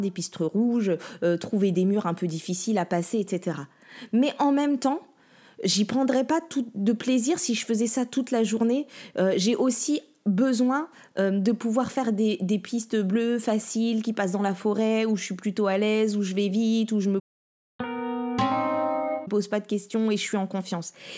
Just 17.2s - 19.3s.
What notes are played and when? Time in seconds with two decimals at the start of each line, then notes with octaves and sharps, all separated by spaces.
17.80 B3 A#4
18.38 C4 C#4
18.51 D#4